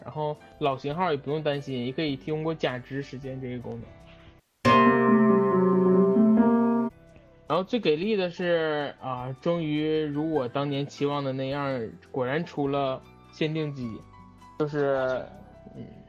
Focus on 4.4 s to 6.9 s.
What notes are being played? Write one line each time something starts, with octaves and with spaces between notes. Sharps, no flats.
C3 A#3
A#3
A3
G3
F#3
F#3
F#3
G3
A3
A#3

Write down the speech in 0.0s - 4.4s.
然后老型号也不用担心，也可以通过假肢实现这个功能。